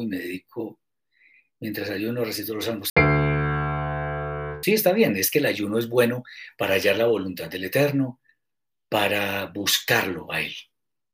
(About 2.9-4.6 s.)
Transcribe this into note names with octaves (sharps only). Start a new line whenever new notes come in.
D2 C7 D7